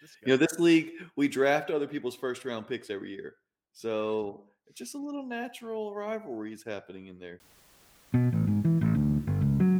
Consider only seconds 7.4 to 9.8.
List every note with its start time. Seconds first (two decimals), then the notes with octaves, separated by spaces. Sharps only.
8.14 B2
8.33 A1
8.47 G#2
8.65 E3
8.81 A1
8.95 D2
9.27 G1
9.41 C#2
9.60 F#3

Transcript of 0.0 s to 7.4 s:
You know, this league we draft other people's first round picks every year. So it's just a little natural rivalries happening in there.